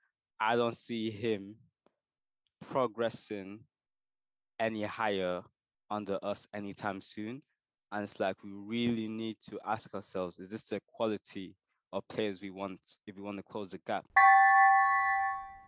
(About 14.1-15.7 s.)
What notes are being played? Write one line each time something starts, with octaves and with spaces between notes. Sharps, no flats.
G5 C#6 A6 B6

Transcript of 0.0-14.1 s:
I don't see him progressing any higher under us anytime soon. And it's like we really need to ask ourselves, is this the quality of players we want if we want to close the gap?